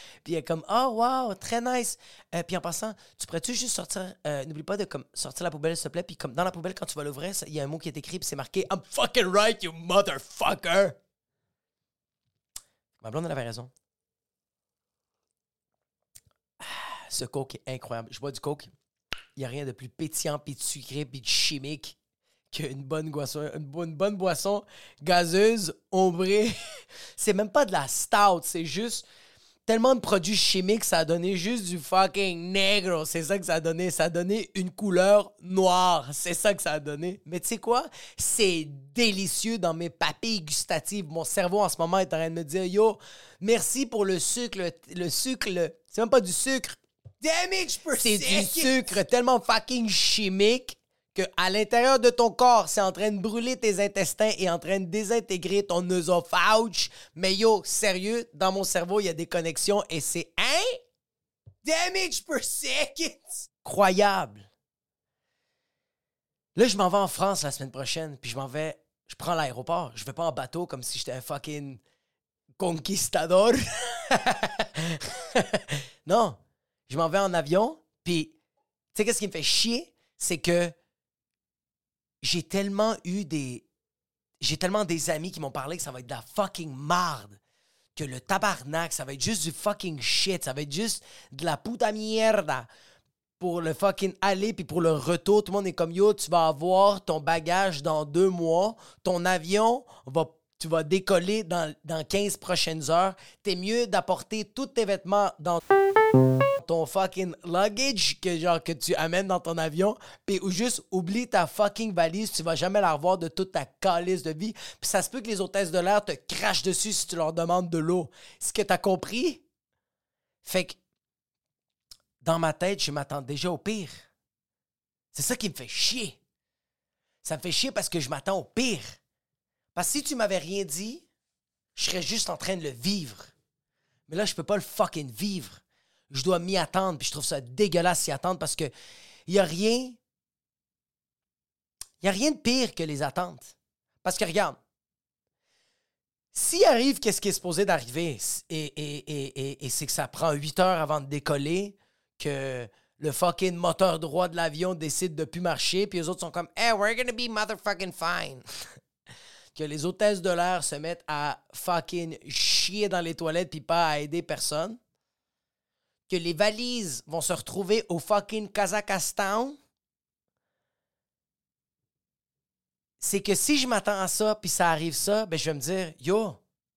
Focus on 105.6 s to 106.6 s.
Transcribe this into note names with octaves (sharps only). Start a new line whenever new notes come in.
G4
A4
C3
C#5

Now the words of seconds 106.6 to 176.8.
ton fucking luggage que genre que tu amènes dans ton avion, puis ou juste oublie ta fucking valise, tu vas jamais la revoir de toute ta calice de vie. Puis ça se peut que les hôtesses de l'air te crachent dessus si tu leur demandes de l'eau. Ce que t'as compris? Fait que dans ma tête, je m'attends déjà au pire. C'est ça qui me fait chier. Ça me fait chier parce que je m'attends au pire. Parce que si tu m'avais rien dit, je serais juste en train de le vivre. Mais là, je peux pas le fucking vivre. Je dois m'y attendre, puis je trouve ça dégueulasse s'y attendre parce que y a rien. Y a rien de pire que les attentes. Parce que regarde, s'il arrive qu'est-ce qui est supposé d'arriver et, et, et, et c'est que ça prend 8 heures avant de décoller, que le fucking moteur droit de l'avion décide de plus marcher, puis les autres sont comme Hey, we're gonna be motherfucking fine. que les hôtesses de l'air se mettent à fucking chier dans les toilettes puis pas à aider personne. Que les valises vont se retrouver au fucking Kazakhstan. C'est que si je m'attends à ça puis ça arrive ça, ben je vais me dire Yo,